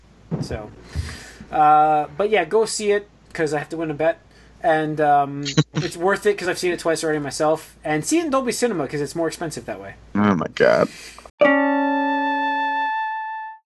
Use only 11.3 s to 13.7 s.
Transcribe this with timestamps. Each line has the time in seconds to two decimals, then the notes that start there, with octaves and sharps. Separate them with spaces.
11.41 C#4 D5 A5